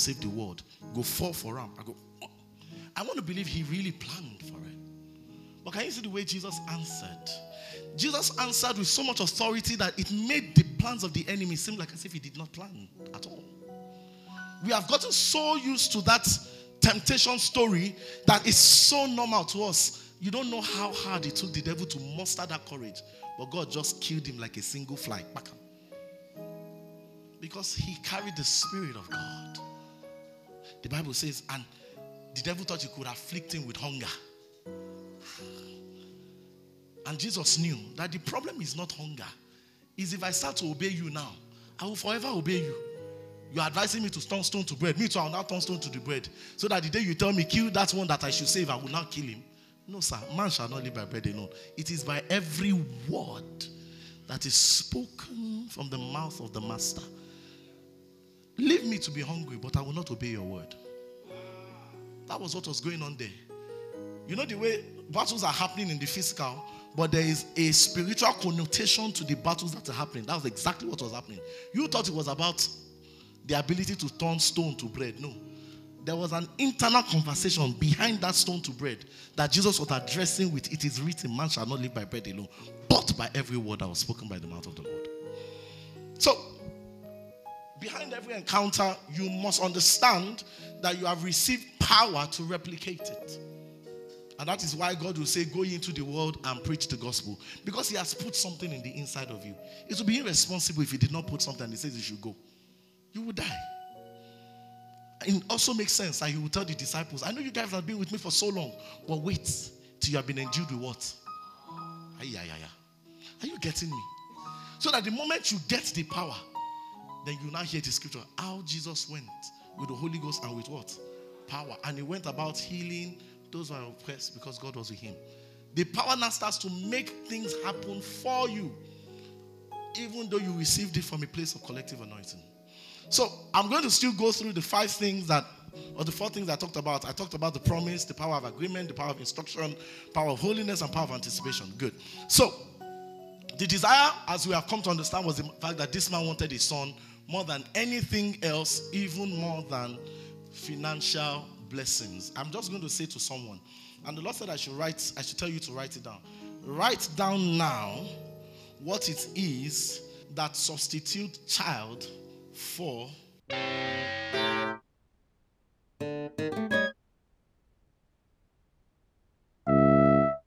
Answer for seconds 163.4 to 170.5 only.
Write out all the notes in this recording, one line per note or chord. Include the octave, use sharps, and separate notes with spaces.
C3 C#5 G5
A2 C3 G4
D3
D#3
A3 G4
G3 C#5 D#5 G#6
C#2 E5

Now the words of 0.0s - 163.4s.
save the world. Go fall for him. I go, oh. I want to believe he really planned for it. But can you see the way Jesus answered? Jesus answered with so much authority that it made the plans of the enemy seem like as if he did not plan at all. We have gotten so used to that temptation story that is so normal to us. You don't know how hard it took the devil to muster that courage. But God just killed him like a single fly. Because he carried the Spirit of God. The Bible says, and the devil thought he could afflict him with hunger. And Jesus knew that the problem is not hunger. Is if I start to obey you now, I will forever obey you. You're advising me to turn stone to bread. Me too, I'll now turn stone to the bread. So that the day you tell me, kill that one that I should save, I will not kill him. No, sir. Man shall not live by bread alone. It is by every word that is spoken from the mouth of the master. Leave me to be hungry, but I will not obey your word. That was what was going on there. You know the way battles are happening in the physical, but there is a spiritual connotation to the battles that are happening. That was exactly what was happening. You thought it was about the ability to turn stone to bread. No. There was an internal conversation behind that stone to bread that Jesus was addressing with it is written, man shall not live by bread alone, but by every word that was spoken by the mouth of the Lord. So, behind every encounter, you must understand that you have received power to replicate it. And that is why God will say, Go into the world and preach the gospel. Because He has put something in the inside of you. It would be irresponsible if He did not put something and He says you should go. You will die. It also makes sense that He will tell the disciples, I know you guys have been with me for so long, but wait till you have been endued with what? Are you getting me? So that the moment you get the power, then you now hear the scripture how Jesus went with the Holy Ghost and with what? Power. And he went about healing those who are oppressed because God was with him. The power now starts to make things happen for you, even though you received it from a place of collective anointing. So I'm going to still go through the five things that, or the four things I talked about. I talked about the promise, the power of agreement, the power of instruction, power of holiness, and power of anticipation. Good. So the desire, as we have come to understand, was the fact that this man wanted a son more than anything else, even more than financial blessings. I'm just going to say to someone, and the Lord said I should write, I should tell you to write it down. Write down now what it is that substitute child for